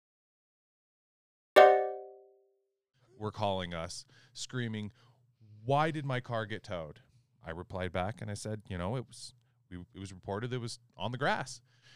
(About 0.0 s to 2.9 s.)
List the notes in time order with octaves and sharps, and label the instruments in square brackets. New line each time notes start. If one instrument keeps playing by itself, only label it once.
[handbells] G4 C5 D5 D#5 F#5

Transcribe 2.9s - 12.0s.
were calling us, screaming, "Why did my car get towed?" I replied back and I said, "You know, it was we, it was reported it was on the grass."